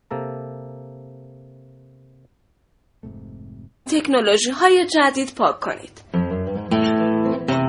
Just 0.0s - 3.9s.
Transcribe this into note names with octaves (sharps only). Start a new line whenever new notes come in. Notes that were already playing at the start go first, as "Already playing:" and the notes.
C3 A#3 A4 A#5
F1 G#2 C3 A3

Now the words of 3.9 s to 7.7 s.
تکنولوژی های جدید پاک کنید.